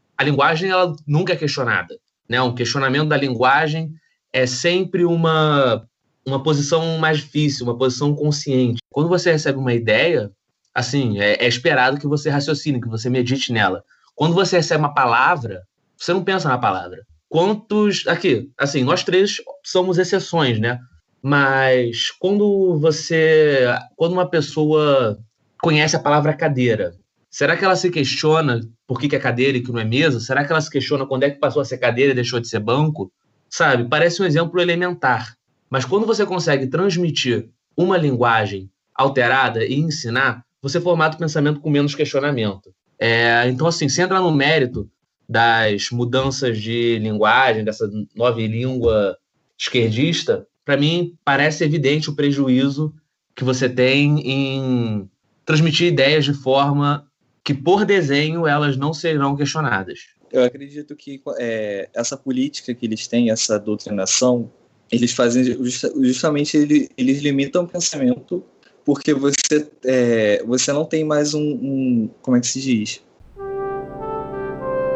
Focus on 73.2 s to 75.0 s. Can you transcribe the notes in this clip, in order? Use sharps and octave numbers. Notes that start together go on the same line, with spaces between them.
D2 C3 G3 G4
A4
G4
C5